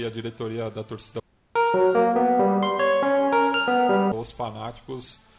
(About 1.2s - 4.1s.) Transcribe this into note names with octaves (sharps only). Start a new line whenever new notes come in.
A#4
F#3
A#3
B3
G3
C6
C#5
C#4
A#4
F6
B3
G3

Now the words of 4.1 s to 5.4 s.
Os Fanáticos